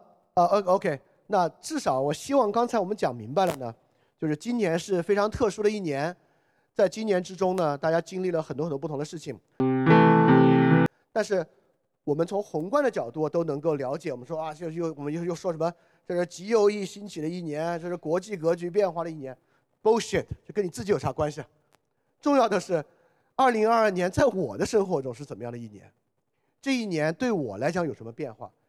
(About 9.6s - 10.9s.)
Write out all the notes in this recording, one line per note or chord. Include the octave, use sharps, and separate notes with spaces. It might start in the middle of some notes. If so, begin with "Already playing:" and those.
Already playing: C3
E3 A3
C3
E3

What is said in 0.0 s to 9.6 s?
呃，OK，那至少我希望刚才我们讲明白了呢。就是今年是非常特殊的一年，在今年之中呢，大家经历了很多很多不同的事情，